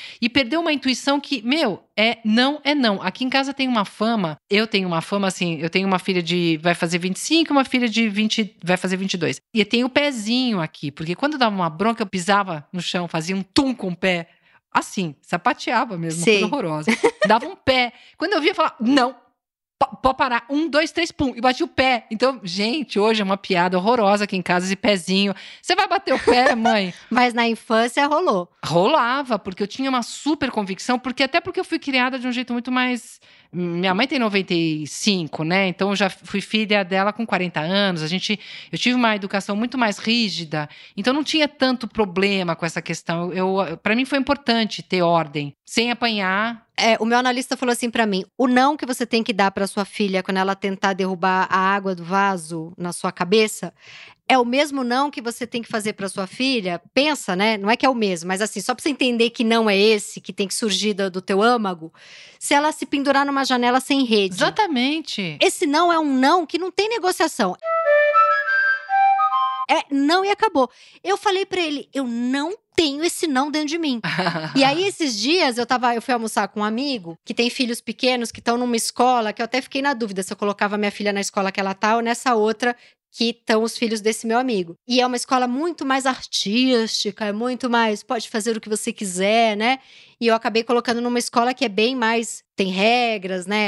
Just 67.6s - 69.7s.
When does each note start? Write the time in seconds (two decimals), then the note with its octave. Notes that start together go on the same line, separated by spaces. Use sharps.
67.62 E5
67.84 D5
68.13 E6
68.30 G#6
68.46 G6
68.89 G5
69.18 D#6
69.31 C6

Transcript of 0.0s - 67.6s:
e perdeu uma intuição que que, meu, é não, é não. Aqui em casa tem uma fama, eu tenho uma fama assim, eu tenho uma filha de vai fazer 25 e uma filha de 20 vai fazer 22. E eu tenho o pezinho aqui, porque quando dava uma bronca eu pisava no chão, fazia um tum com o pé. Assim, sapateava mesmo, Sim. coisa horrorosa. Dava um pé. Quando eu via, eu falava, não, pode parar. Um, dois, três, pum. E bati o pé. Então, gente, hoje é uma piada horrorosa aqui em casa, esse pezinho. Você vai bater o pé, mãe? Mas na infância rolou. Rolava, porque eu tinha uma super convicção, porque até porque eu fui criada de um jeito muito mais minha mãe tem 95, né? Então eu já fui filha dela com 40 anos. A gente, eu tive uma educação muito mais rígida, então não tinha tanto problema com essa questão. Eu, para mim foi importante ter ordem, sem apanhar. É, o meu analista falou assim para mim: o não que você tem que dar para sua filha quando ela tentar derrubar a água do vaso na sua cabeça é o mesmo não que você tem que fazer para sua filha? Pensa, né? Não é que é o mesmo, mas assim, só para você entender que não é esse que tem que surgir do, do, teu âmago, se ela se pendurar numa janela sem rede. Exatamente. Esse não é um não que não tem negociação.